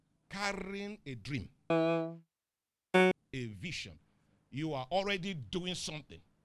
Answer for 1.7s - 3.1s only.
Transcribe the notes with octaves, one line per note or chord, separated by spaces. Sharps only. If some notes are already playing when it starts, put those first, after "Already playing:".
Already playing: E3
F#3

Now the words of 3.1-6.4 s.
a vision. You are already doing something,